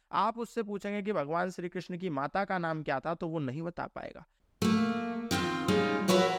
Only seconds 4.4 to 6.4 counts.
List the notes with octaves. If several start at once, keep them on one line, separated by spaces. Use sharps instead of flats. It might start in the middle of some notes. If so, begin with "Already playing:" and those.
A3 A#3
D#3 C4 F4 G5
G3 G#3 C#4 D#4 F4
F#4 A#4 B4 C#5 E5 F#5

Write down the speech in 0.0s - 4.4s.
आप उससे पूछेंगे कि भगवान श्री कृष्ण की माता का नाम क्या था तो वो नहीं बता पाएगा।